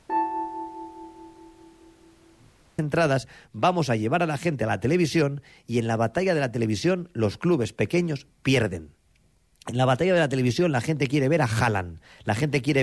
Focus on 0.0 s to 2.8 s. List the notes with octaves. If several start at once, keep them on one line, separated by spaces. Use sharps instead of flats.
E4 F#4 A5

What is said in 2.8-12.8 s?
entradas, vamos a llevar a la gente a la televisión y en la batalla de la televisión los clubes pequeños pierden. En la batalla de la televisión la gente quiere ver a Haaland, la gente quiere